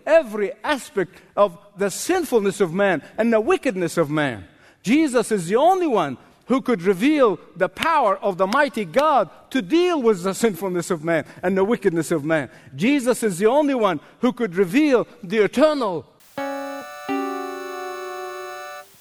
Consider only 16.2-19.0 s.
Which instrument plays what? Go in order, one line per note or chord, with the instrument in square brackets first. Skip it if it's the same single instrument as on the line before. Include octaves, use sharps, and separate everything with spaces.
[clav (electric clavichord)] C#4 [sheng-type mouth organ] D5 F#5 E6
[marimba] C#4 [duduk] F#4 [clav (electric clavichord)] G4